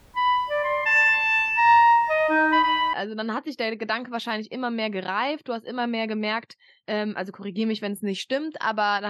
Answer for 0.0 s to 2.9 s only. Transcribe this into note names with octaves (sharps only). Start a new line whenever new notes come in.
B5
D5
C6
A5
A#5
D#5
D#4
B5
B5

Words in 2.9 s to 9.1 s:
Also dann hat sich der Gedanke wahrscheinlich immer mehr gereift. Du hast immer mehr gemerkt, ähm, also korrigier mich, wenn es nicht stimmt, aber dann